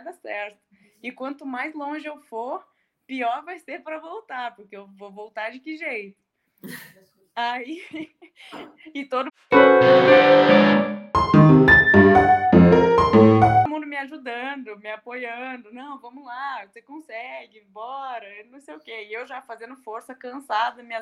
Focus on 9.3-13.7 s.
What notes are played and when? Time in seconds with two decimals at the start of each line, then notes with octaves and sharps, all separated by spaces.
9.52 C#4 F#4 A4 B4 C5
9.81 C3 F#3
10.08 B3 D4 G4 F#5
10.49 G#3 C#5 D5
11.15 C6
11.34 D#3
11.49 C3
11.68 A6
11.94 G2
12.15 F#5
12.53 F2
12.72 A#4
12.98 C6
13.13 A2
13.42 F#5